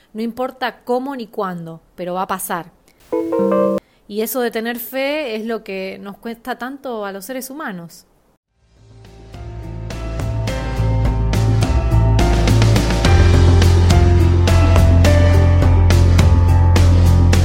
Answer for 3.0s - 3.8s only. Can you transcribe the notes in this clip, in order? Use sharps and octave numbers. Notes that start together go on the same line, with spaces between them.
E4 A4 B4
A#4 C5
G3
C5 D5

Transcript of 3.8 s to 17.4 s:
Y eso de tener fe es lo que nos cuesta tanto a los seres humanos.